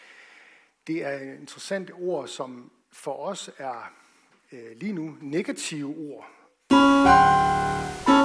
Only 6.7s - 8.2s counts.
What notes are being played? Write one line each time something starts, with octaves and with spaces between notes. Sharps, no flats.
C#4 B5
D1 F#5 G5 C6 F#6
C#4 A4 B5